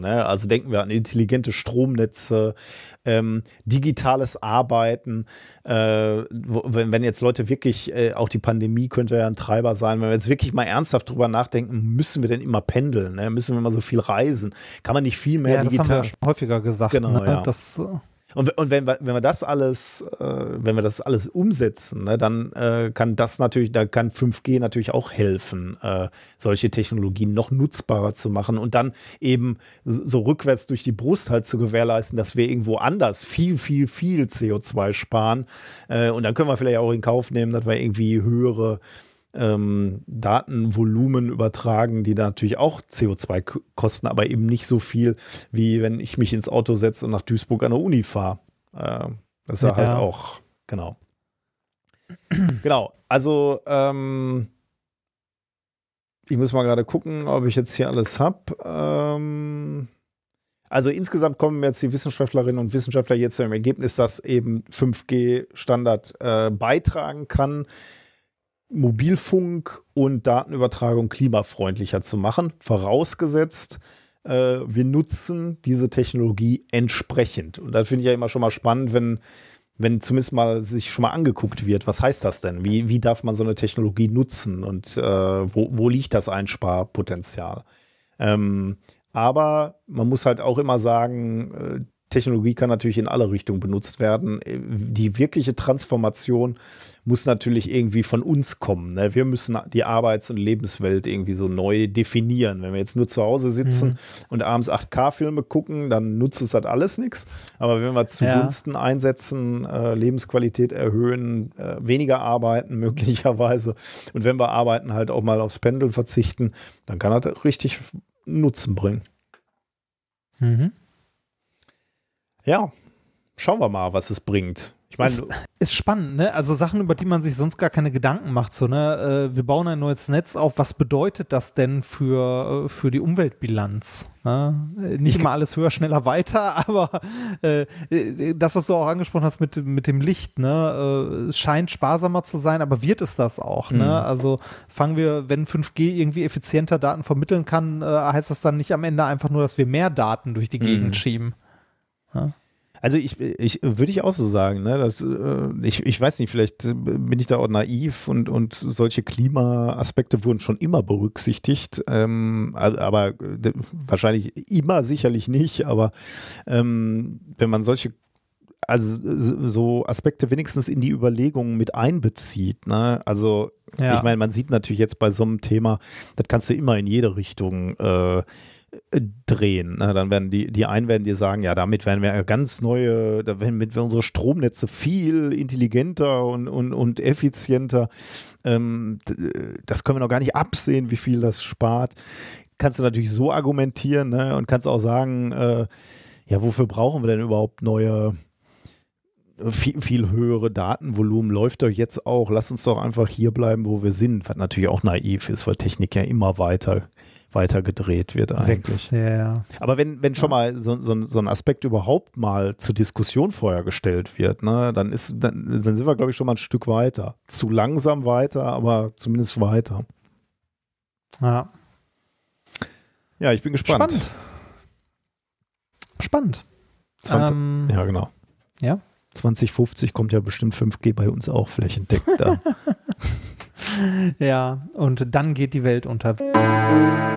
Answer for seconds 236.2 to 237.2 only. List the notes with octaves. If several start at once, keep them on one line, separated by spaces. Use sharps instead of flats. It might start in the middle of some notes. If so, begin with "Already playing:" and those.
Already playing: C#4
A2
D#3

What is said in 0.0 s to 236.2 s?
Ne? Also denken wir an intelligente Stromnetze, ähm, digitales Arbeiten. Äh, wenn, wenn jetzt Leute wirklich, äh, auch die Pandemie könnte ja ein Treiber sein, wenn wir jetzt wirklich mal ernsthaft drüber nachdenken, müssen wir denn immer pendeln? Ne? Müssen wir mal so viel reisen? Kann man nicht viel mehr Ja, das haben wir digital ja häufiger gesagt. Genau, ne? ja. Das, äh, Und, und wenn, wir, wenn wir das alles, äh, wenn wir das alles umsetzen, ne, dann äh, kann das natürlich, da kann 5G natürlich auch helfen, äh, solche Technologien noch nutzbarer zu machen und dann eben so rückwärts durch die Brust halt zu gewährleisten, dass wir irgendwo anders viel, viel, viel CO2 sparen. Äh, und dann können wir vielleicht auch in Kauf nehmen, dass wir irgendwie höhere ähm, Datenvolumen übertragen, die da natürlich auch CO2 k- kosten, aber eben nicht so viel, wie wenn ich mich ins Auto setze und nach Duisburg an der Uni fahre. Äh, das ist ja. Halt auch, genau. genau, also ähm, ich muss mal gerade gucken, ob ich jetzt hier alles habe. Ähm, also insgesamt kommen jetzt die Wissenschaftlerinnen und Wissenschaftler jetzt zu dem Ergebnis, dass eben 5G-Standard äh, beitragen kann, Mobilfunk und Datenübertragung klimafreundlicher zu machen, vorausgesetzt, äh, wir nutzen diese Technologie entsprechend. Und da finde ich ja immer schon mal spannend, wenn, wenn zumindest mal sich schon mal angeguckt wird, was heißt das denn? Wie, wie darf man so eine Technologie nutzen und äh, wo, wo liegt das Einsparpotenzial? Ähm, aber man muss halt auch immer sagen, äh, Technologie kann natürlich in alle Richtungen benutzt werden. Die wirkliche Transformation muss natürlich irgendwie von uns kommen. Ne? Wir müssen die Arbeits- und Lebenswelt irgendwie so neu definieren. Wenn wir jetzt nur zu Hause sitzen und abends 8K-Filme gucken, dann nutzt es halt alles nichts. Aber wenn wir zugunsten einsetzen, äh, Lebensqualität erhöhen, äh, weniger arbeiten möglicherweise und wenn wir arbeiten, halt auch mal aufs Pendeln verzichten, dann kann das richtig Nutzen bringen. Mhm. Ja, schauen wir mal, was es bringt. Ich meine, Ist, ist spannend, ne? Also Sachen, über die man sich sonst gar keine Gedanken macht. So, ne? Äh, wir bauen ein neues Netz auf. Was bedeutet das denn für, äh, für die Umweltbilanz? Ne? Nicht immer alles höher, schneller, weiter, aber äh, äh, das, was du auch angesprochen hast mit, mit dem Licht, ne? Äh, scheint sparsamer zu sein, aber wird es das auch? Mhm. Ne? Also fangen wir, wenn 5G irgendwie effizienter Daten vermitteln kann, äh, heißt das dann nicht am Ende einfach nur, dass wir mehr Daten durch die Gegend Mhm. schieben? Also ich, ich würde ich auch so sagen, ne? Das, äh, ich, ich weiß nicht, vielleicht bin ich da auch naiv und, und solche Klimaaspekte wurden schon immer berücksichtigt, ähm, aber äh, wahrscheinlich immer sicherlich nicht, aber ähm, wenn man solche also so so Aspekte wenigstens in die Überlegungen mit einbezieht. Ne? Also Ja. ich meine, man sieht natürlich jetzt bei so einem Thema, das kannst du immer in jede Richtung äh, drehen. Dann werden die, die einen werden dir sagen, ja, damit werden wir ganz neue, da werden mit unsere Stromnetze viel intelligenter und, und, und effizienter. Ähm, das können wir noch gar nicht absehen, wie viel das spart. Kannst du natürlich so argumentieren ne? und kannst auch sagen, äh, ja, wofür brauchen wir denn überhaupt neue viel, viel höhere Datenvolumen läuft doch jetzt auch. Lass uns doch einfach hier bleiben, wo wir sind, was natürlich auch naiv ist, weil Technik ja immer weiter, weiter gedreht wird eigentlich. Wächst, ja, ja. Aber wenn, wenn schon mal so, so, so ein Aspekt überhaupt mal zur Diskussion vorher gestellt wird, ne, dann ist, dann, dann sind wir, glaube ich, schon mal ein Stück weiter. Zu langsam weiter, aber zumindest weiter. ja. Ja, ich bin gespannt. Spannend. Spannend. 20, Ähm, ja, genau. ja. 2050 kommt ja bestimmt 5G bei uns auch flächendeckt da. Ja, und dann geht die Welt unter.